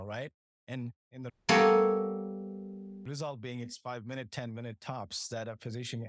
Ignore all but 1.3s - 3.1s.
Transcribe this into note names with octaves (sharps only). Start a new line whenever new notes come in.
G3 A#3 B3 A4 C#5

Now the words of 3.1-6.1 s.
result being it's five minute, 10 minute tops that a physician